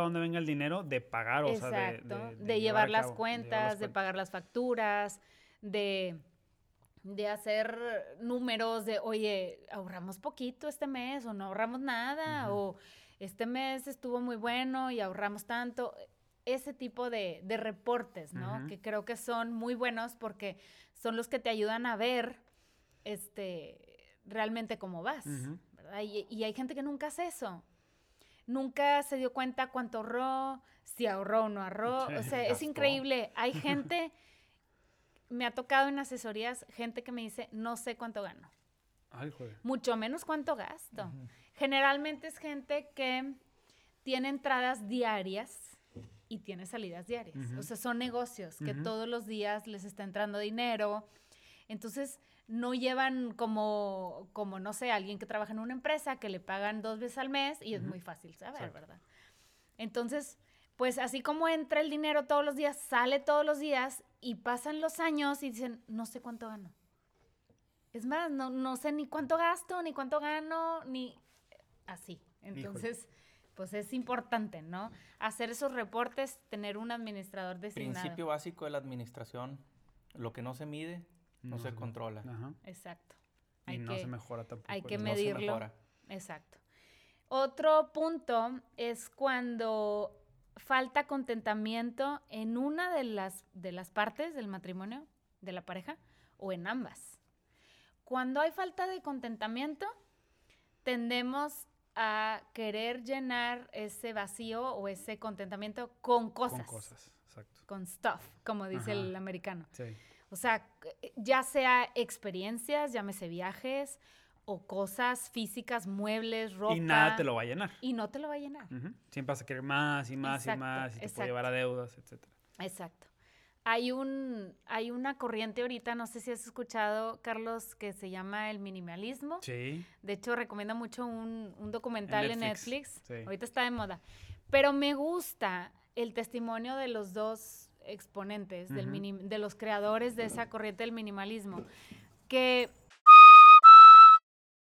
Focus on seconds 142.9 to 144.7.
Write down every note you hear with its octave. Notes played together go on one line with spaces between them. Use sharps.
D#6
E6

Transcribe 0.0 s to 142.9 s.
dónde venga el dinero, de pagar, o sea, de, de, de, llevar, las cuentas, de, pagar las facturas, de, de hacer números de, oye, ahorramos poquito este mes o no ahorramos nada, o este mes estuvo muy bueno y ahorramos tanto. Ese tipo de, reportes, ¿no? Que creo que son muy buenos porque son los que te ayudan a ver este, realmente cómo vas, ¿verdad? Y, hay gente que nunca hace eso. Nunca se dio cuenta cuánto ahorró, si ahorró o no ahorró. o sea, es increíble. Hay gente, me ha tocado en asesorías, gente que me dice, no sé cuánto gano. Ay, joder. Mucho menos cuánto gasto. Generalmente es gente que tiene entradas diarias y tiene salidas diarias. O sea, son negocios que todos los días les está entrando dinero. Entonces, no llevan como, como, no sé, alguien que trabaja en una empresa que le pagan dos veces al mes y es muy fácil saber, ¿verdad? Entonces, pues así como entra el dinero todos los días, sale todos los días y pasan los años y dicen, no sé cuánto gano. Es más, no, no sé ni cuánto gasto, ni cuánto gano, ni... así. Entonces, pues es importante, ¿no? Hacer esos reportes, tener un administrador designado. Principio básico de la administración, lo que no se mide, no, se controla. Ajá. Exacto. Y no se mejora tampoco. Hay que eso. No se medirlo. mejora. Exacto. Otro punto es cuando falta contentamiento en una de las, de las partes del matrimonio, de la pareja, o en ambas. Cuando hay falta de contentamiento, tendemos a querer llenar ese vacío o ese contentamiento con cosas. Con cosas, exacto. Con stuff, como dice Ajá. el americano. Sí. O sea, ya sea experiencias, llámese viajes, o cosas físicas, muebles, ropa. Y nada te lo va a llenar. Y no te lo va a llenar. Siempre vas a querer más y más Exacto, y más y te exacto. puede llevar a deudas, etcétera. Exacto. Hay, un, hay una corriente ahorita, no sé si has escuchado, Carlos, que se llama el minimalismo. Sí. De hecho, recomiendo mucho un, un documental en Netflix, Netflix. sí. Ahorita está de moda. Pero me gusta el testimonio de los dos exponentes, del minim- de los creadores de esa corriente del minimalismo, que,